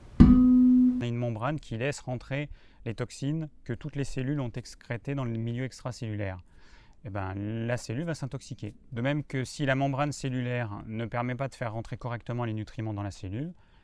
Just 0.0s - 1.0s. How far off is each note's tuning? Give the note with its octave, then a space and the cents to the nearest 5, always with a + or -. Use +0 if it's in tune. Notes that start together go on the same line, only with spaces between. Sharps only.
B3 +30